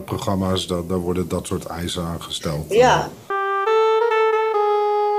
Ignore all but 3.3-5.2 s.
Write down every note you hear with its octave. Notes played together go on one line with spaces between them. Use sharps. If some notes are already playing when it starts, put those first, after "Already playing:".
Already playing: G4
A4
A#4
A4
A4
G#4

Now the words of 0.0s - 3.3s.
programma's. Da daar worden dat soort eisen aangesteld. Ja,